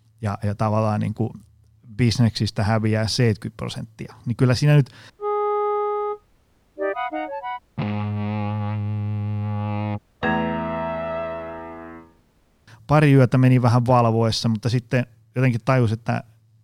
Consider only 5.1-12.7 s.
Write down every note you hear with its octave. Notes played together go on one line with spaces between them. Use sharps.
G#4
D#4 G4 D5
F5 F#5 B5 D#6
D#4 F5 F#5 A#5
C#5 A5
F#5 B5
D2 G#2
E2 A3 B4 E5 A#5